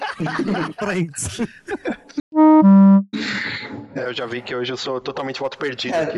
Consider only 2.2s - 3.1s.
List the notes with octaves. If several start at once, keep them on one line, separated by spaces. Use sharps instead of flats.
D#4
G3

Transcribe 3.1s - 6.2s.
É, Eu já vi que hoje eu sou totalmente voto perdido É, aqui.